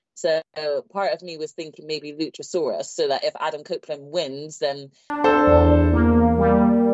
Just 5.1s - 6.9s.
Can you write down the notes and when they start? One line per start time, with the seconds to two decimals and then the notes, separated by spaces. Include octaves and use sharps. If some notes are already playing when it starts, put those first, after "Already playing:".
Already playing: D4
5.24 A4 C5
5.47 E2
5.92 A#3
6.38 G3